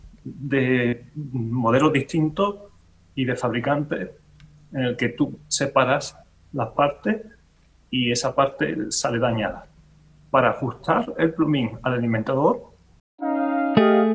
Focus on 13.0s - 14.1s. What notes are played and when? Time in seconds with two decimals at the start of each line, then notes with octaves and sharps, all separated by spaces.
13.22 C#4 D#4 F5
13.77 A3 G4 G#4 D#5 F5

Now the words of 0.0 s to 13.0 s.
de modelos distintos y de fabricantes en el que tú separas las partes y esa parte sale dañada. Para ajustar el plumín al alimentador,